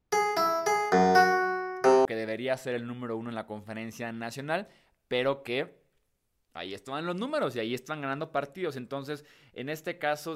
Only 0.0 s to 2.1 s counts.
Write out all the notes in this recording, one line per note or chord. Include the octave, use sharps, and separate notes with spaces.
G#4
E4
G#4
F#2
F#4
C3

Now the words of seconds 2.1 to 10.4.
que debería ser el número uno en la conferencia nacional, pero que ahí estaban los números y ahí están ganando partidos. Entonces, en este caso,